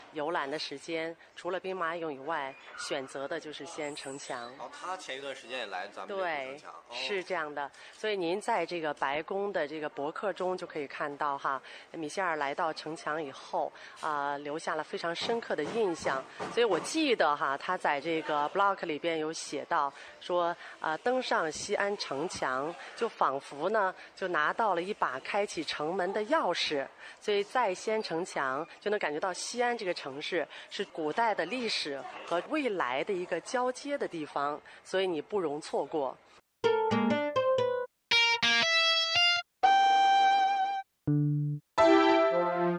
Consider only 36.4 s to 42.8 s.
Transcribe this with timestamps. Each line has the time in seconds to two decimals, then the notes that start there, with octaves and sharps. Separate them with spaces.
36.64 A4 A#4
36.91 G#3 A#3
37.10 D4
37.36 C5
37.58 B4
38.12 A#4
38.43 A#3
38.63 E5
39.16 F5
39.64 G5
41.07 D3
41.78 E4 G4 E5 G5 A5
42.30 F3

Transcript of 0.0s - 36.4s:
游览的时间，除了兵马俑以外，选择的就是西安城墙。哦，他前一段时间也来咱们对，是这样的。所以您在这个白宫的这个博客中就可以看到哈，米歇尔来到城墙以后啊，留下了非常深刻的印象。所以我记得哈，他在这个 blog 里边有写到说啊，登上西安城墙，就仿佛呢。就拿到了一把开启城门的钥匙，所以在西安城墙就能感觉到西安这个城市是古代的历史和未来的一个交接的地方，所以你不容错过。